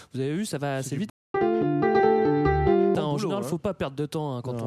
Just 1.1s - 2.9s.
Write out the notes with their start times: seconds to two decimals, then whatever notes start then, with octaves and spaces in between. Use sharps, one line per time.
1.34 G4
1.41 A3 F4
1.61 D3 F4
1.82 A3 G4
1.95 G4
2.03 A3 A4
2.25 D3 A4
2.45 D2 G4
2.66 G3 F4